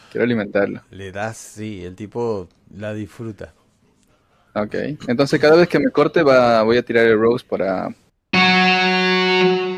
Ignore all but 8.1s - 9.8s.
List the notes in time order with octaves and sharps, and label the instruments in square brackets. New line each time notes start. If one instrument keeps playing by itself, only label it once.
[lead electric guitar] F#3 F#4